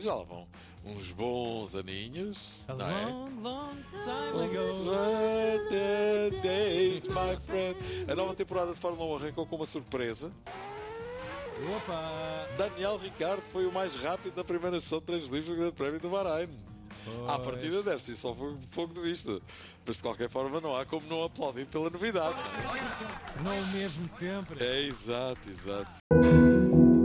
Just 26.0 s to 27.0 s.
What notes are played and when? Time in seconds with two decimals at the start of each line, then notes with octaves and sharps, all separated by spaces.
26.11 E2 B4
26.31 E2
26.52 F#3
26.73 E2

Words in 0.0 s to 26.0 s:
Já lá vão uns bons aninhos, A não é? long, long time ago. Days, my friend. A nova temporada de Fórmula 1 arrancou com uma surpresa. Opa! Daniel Ricardo foi o mais rápido da primeira sessão de treinos livres do Grande Prémio do Bahrein. À Pois. partida deve ser só fogo, fogo de vista. Mas de qualquer forma não há como não aplaudir pela novidade. Não o mesmo de sempre. É exato, exato.